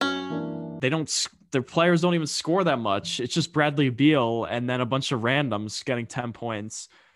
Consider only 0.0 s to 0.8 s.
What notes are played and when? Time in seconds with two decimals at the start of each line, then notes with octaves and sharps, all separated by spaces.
0.01 F#2 C#4
0.30 E3 A#3 D4